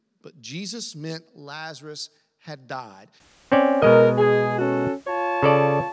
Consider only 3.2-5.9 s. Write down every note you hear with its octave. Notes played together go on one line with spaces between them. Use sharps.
C4 C#4 D5
B2 G#3 A#4 D#5
G#4
C#4 F#4 A4
F4 C#5 A5
C#3 A4 D5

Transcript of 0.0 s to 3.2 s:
but Jesus meant Lazarus had died.